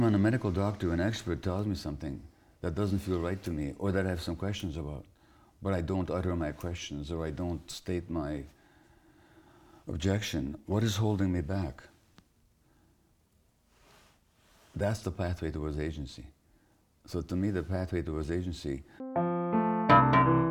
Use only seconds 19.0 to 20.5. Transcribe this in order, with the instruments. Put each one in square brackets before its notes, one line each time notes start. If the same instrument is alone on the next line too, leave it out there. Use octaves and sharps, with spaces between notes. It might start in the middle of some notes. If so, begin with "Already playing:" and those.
Already playing: [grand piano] C4
F3
A3
[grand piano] C2 [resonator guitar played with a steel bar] G2
[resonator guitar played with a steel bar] F#2
[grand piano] E3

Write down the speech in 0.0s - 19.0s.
when a medical doctor, an expert tells me something that doesn't feel right to me or that I have some questions about, but I don't utter my questions or I don't state my objection, what is holding me back? That's the pathway towards agency. So to me, the pathway towards agency